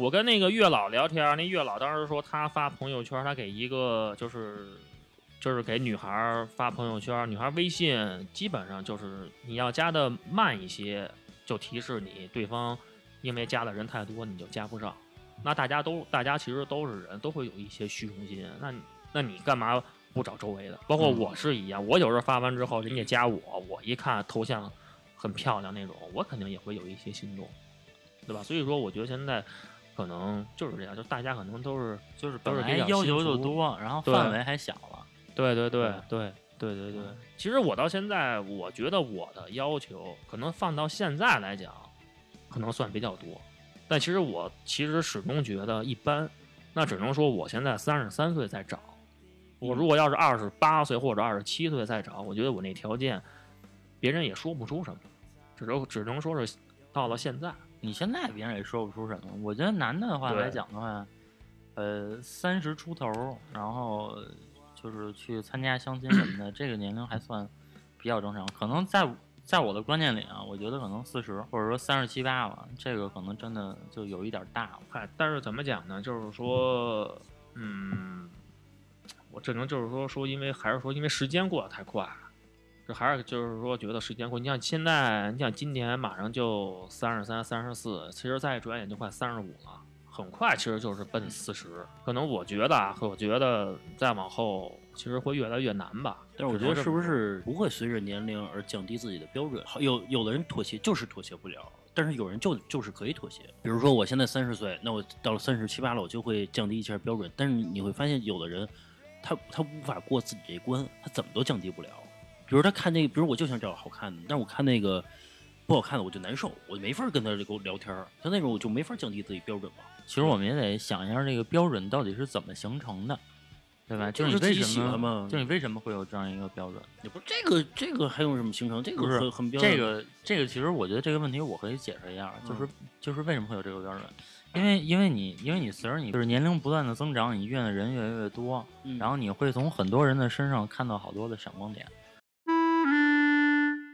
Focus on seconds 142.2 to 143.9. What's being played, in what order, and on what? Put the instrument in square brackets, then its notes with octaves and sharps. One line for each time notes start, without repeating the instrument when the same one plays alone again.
[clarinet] E4
C#4
D4